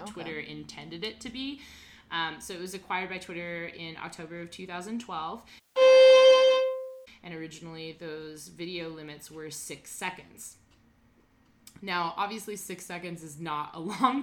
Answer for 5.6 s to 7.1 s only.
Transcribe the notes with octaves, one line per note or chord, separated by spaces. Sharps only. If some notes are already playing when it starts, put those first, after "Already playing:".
C5